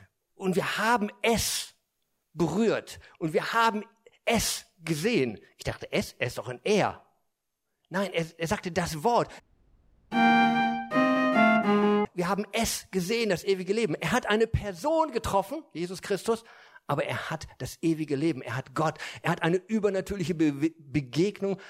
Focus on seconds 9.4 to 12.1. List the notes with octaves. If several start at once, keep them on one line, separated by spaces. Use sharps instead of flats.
A#3 G5
C4 D#5
A3 F5
G#3 G#4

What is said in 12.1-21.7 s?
Wir haben es gesehen, das ewige Leben. Er hat eine Person getroffen, Jesus Christus, aber er hat das ewige Leben, er hat Gott, er hat eine übernatürliche Be Begegnung